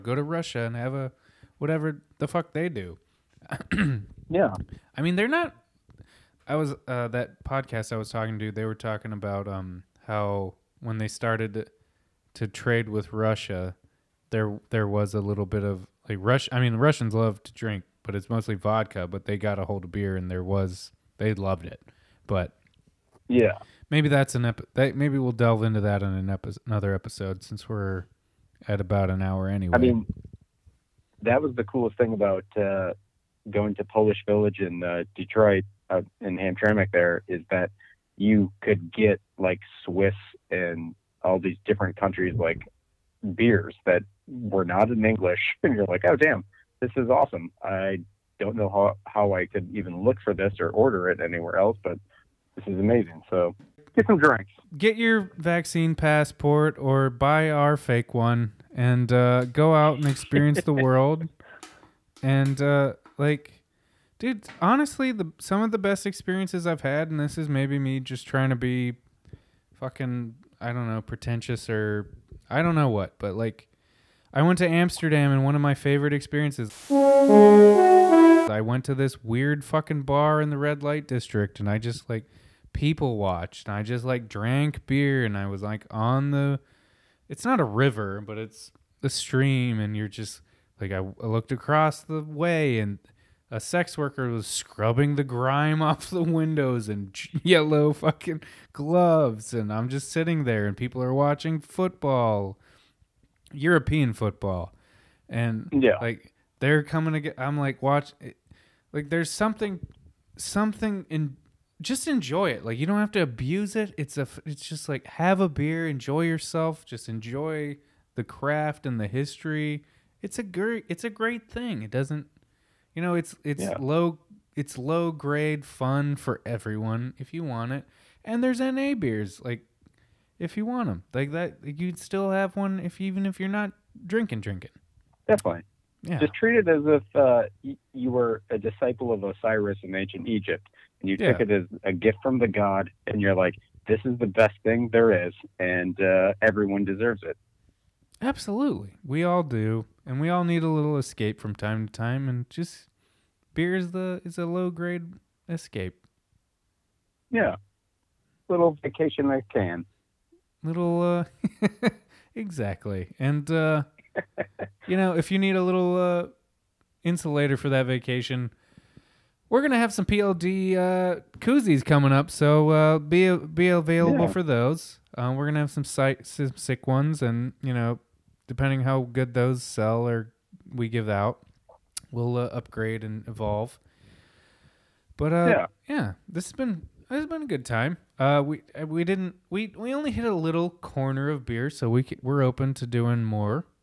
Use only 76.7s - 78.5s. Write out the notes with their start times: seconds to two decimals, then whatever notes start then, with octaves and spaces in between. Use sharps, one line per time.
76.91 C#4
77.29 G#3
77.75 F#4
78.09 E4